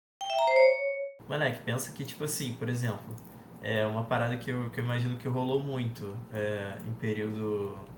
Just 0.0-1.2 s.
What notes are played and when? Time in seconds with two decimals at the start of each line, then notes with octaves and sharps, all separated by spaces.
0.21 G5
0.30 E5
0.39 A#5
0.47 C5
0.56 C#5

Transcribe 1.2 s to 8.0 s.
Moleque, pensa que, tipo assim, por exemplo, é uma parada que eu, que eu imagino que rolou muito é, em período,